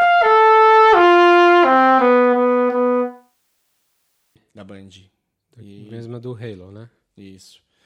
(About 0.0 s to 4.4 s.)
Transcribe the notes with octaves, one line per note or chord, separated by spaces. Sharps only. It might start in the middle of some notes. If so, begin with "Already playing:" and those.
Already playing: F5
A4
F4
C4
B3
B3
B3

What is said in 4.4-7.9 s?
Da Band. E... Mesma do Halo, né? Isso.